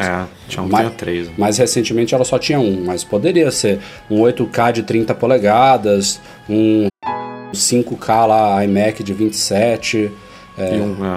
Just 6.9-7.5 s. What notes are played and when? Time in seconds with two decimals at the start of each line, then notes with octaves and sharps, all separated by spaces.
7.03 A5
7.06 B2 G#3 B3 G#5 B5